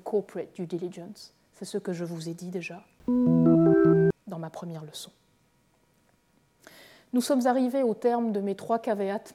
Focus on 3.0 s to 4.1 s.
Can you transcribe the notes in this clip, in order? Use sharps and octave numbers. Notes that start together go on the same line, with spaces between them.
B3
E3
E4
G4
E3